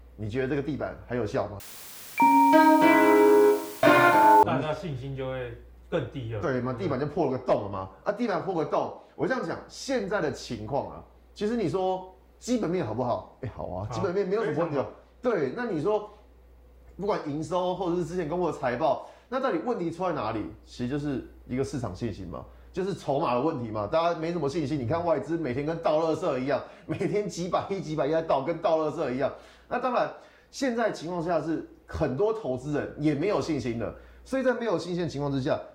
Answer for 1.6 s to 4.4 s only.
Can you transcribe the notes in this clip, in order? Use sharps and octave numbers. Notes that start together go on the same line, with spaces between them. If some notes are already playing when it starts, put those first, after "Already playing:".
C#4 A#5 D7
D#4
G#2 E4
B2 D4 F4 E5
G#2 A5